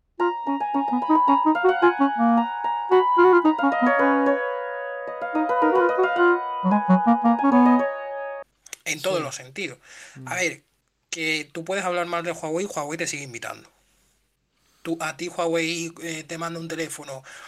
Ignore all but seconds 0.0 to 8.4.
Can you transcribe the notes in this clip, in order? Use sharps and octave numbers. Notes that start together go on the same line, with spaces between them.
F4 A#5
C#4 A#5
G#5
C#4 A#5
B3 A#5
B5
D#4
B5
C#4 A#5
D#4
F5
F#4
F#5
F4 G#5
C#4
A#3
A#5
A#5
F#4 B5
F4
F#4
F4
D#4 A#5
C#4 F5
D#5
B3
C#5
C#4 B4
C#5
D#5
F5
D#4 D#5
B4
D#4 A#4
F#4 B4
F4
D#5
F#4
F5
F4 F#5
F#3
G#3 G#5
F#3
A#3
A#3 A#5
C#4 G#5
B3 C#5
D#5
C#5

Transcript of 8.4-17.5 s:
En todos los sentidos. A ver, que tú puedes hablar mal de Huawei, Huawei te sigue invitando. Tú, a ti Huawei eh, te manda un teléfono